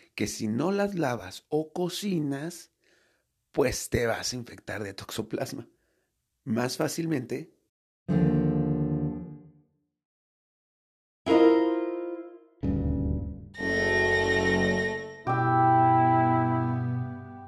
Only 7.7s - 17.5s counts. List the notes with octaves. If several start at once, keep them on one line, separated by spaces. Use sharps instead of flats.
D#2 A2 D3 F3
E4 F4 A#4 C5 D#5
D#1 D2 G2 C#3
F#1 A3 A#6
G2 B2 B3 E4 G4 E5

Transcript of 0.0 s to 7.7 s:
que si no las lavas o cocinas, pues te vas a infectar de toxoplasma más fácilmente